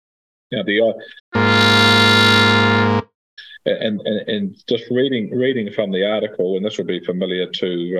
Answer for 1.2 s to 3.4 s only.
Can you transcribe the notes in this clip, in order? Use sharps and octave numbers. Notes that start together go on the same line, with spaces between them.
G#2 A#3 F4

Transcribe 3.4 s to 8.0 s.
and, and and just reading reading from the article, and this will be familiar to